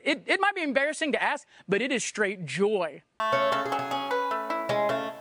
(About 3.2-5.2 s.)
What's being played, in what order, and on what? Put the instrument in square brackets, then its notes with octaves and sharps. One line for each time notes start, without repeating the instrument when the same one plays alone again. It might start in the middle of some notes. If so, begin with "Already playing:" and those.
Already playing: [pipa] A3
[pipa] C#3 [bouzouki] C#5
[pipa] C#3 [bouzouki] A4
[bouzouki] G#4
[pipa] F#3
[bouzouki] G#4
[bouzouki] C#4 [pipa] G#4
[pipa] B4
A3
E4
[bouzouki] G#3 [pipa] C#4
[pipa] C#3 [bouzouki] A3